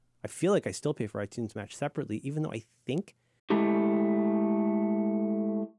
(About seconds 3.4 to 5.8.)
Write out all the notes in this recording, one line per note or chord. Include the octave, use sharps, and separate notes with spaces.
G#3 A3 E4 G4